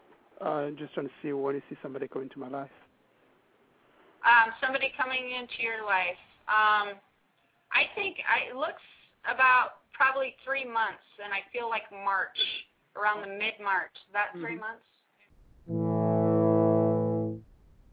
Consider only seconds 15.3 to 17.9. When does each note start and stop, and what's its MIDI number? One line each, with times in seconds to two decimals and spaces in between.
15.69 17.36 45
15.69 17.36 52